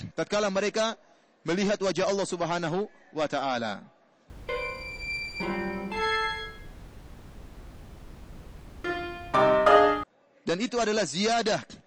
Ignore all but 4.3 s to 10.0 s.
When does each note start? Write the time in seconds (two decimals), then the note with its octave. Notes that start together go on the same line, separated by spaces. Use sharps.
4.49 B4 C5 D5 D7
5.40 F#3 G3 C4 F4
5.92 A4 A5 G#6 C7
8.84 F4
9.34 C3 G3 D#4 D6
9.66 D4 G#4 D#5 F5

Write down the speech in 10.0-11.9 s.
Dan itu adalah ziyadah,